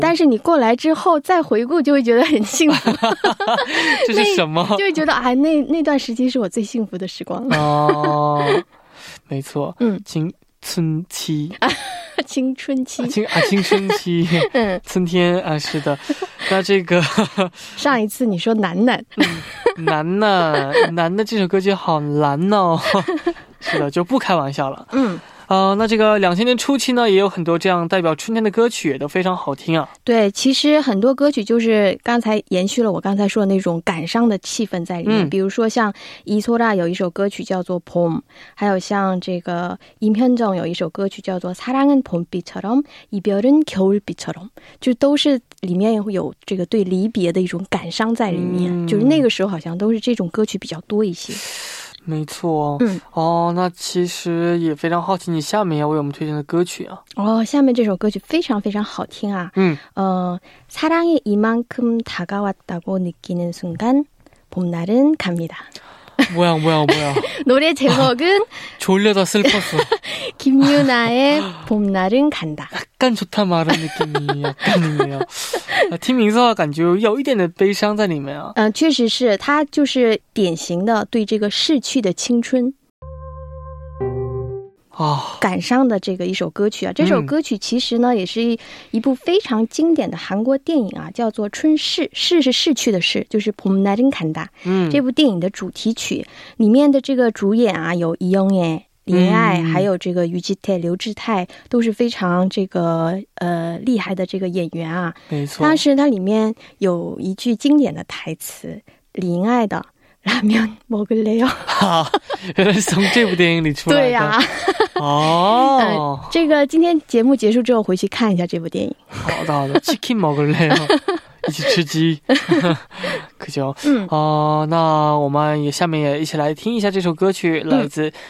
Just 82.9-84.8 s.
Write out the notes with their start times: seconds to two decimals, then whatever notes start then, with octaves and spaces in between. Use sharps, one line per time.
83.02 D2 C5
84.01 B2 G4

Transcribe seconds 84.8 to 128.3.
啊，感伤的这个一首歌曲啊。这首歌曲其实呢，也是一 一部非常经典的韩国电影啊，叫做《春逝》，逝是逝去的逝，就是봄날은 간다。 嗯，这部电影的主题曲 里面的这个主演啊，有이영애、林爱，嗯还有这个于基泰、刘志泰，都是非常这个呃厉害的这个演员啊。 没错。当时它里面有一句经典的台词，林爱的“ 拉面먹을래요 哈， 原来是从这部电影里”。出来的。对呀、哦呃， 这个今天节目结束之后回去看一下这部电影。 好的好的，치킨 먹을래요？ 一起吃鸡，可就嗯，哦、那我们也下面也一起来听一下这首歌曲，来自